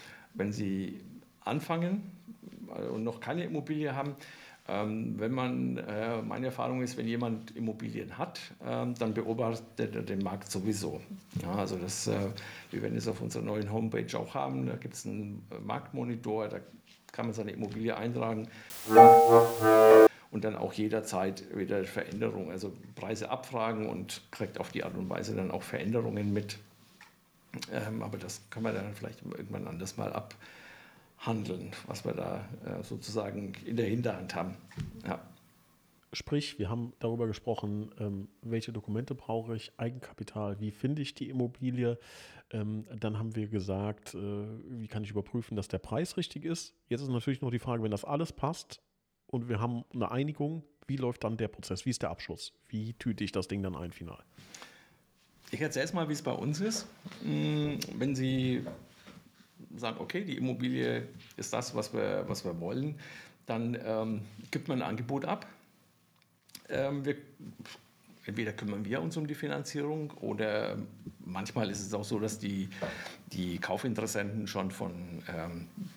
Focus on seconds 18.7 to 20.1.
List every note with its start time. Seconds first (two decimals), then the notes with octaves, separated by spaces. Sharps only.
18.87 A2
18.95 A#2 A#4 D#5 G5
19.27 A#2
19.58 A2
19.90 G#4 C5 D#5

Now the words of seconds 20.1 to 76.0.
und dann auch jederzeit wieder Veränderungen, also Preise abfragen und kriegt auf die Art und Weise dann auch Veränderungen mit. Ähm, aber das können wir dann vielleicht irgendwann anders mal abhandeln, was wir da äh, sozusagen in der Hinterhand haben. Ja. Sprich, wir haben darüber gesprochen, ähm, welche Dokumente brauche ich, Eigenkapital, wie finde ich die Immobilie. Ähm, dann haben wir gesagt, äh, wie kann ich überprüfen, dass der Preis richtig ist. Jetzt ist natürlich noch die Frage, wenn das alles passt und wir haben eine Einigung, wie läuft dann der Prozess? Wie ist der Abschluss? Wie tüte ich das Ding dann ein final? Ich erzähle es mal, wie es bei uns ist. Hm, wenn Sie sagen, okay, die Immobilie ist das, was wir, was wir wollen, dann ähm, gibt man ein Angebot ab ähm, wir, entweder kümmern wir uns um die Finanzierung oder manchmal ist es auch so, dass die, die Kaufinteressenten schon von ähm,